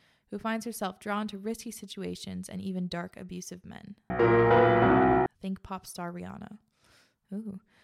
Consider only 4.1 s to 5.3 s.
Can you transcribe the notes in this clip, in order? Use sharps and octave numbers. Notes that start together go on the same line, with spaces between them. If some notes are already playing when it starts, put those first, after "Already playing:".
Already playing: B1
A#2 A#4
B1 B4
C2 F#4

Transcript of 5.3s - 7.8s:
Think pop star Rihanna. Ooh.